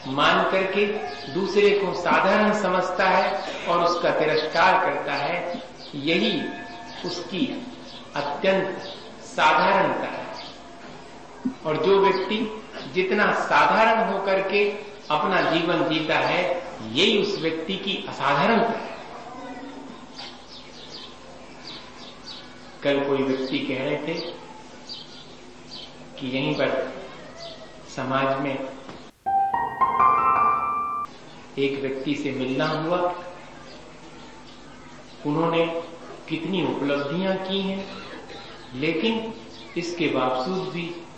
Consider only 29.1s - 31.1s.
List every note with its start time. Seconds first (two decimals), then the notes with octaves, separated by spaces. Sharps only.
29.26 G5
29.54 A#5
29.81 C6
30.00 D6
30.18 E6
30.36 D6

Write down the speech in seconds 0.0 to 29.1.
मान करके दूसरे को साधारण समझता है और उसका तिरस्कार करता है, यही उसकी अत्यंत साधारणता है। और जो व्यक्ति जितना साधारण होकर के अपना जीवन जीता है, यही उस व्यक्ति की असाधारणता है। कल कोई व्यक्ति कह रहे थे कि यहीं पर समाज में